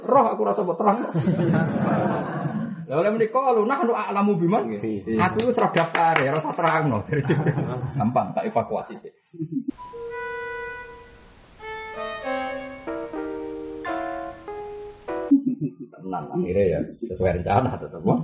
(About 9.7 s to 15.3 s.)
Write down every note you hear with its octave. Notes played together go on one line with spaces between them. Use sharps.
B5
A#4
B4
A4
A3 D#5
C4 C#5
E4 A#4 D5
D#4 G4 A#4
E4 C#5 F5 F#5 C6 A6
G#4
E4 F#4 B4 D5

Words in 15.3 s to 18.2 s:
Tenang akhirnya ya sesuai rencana tetap.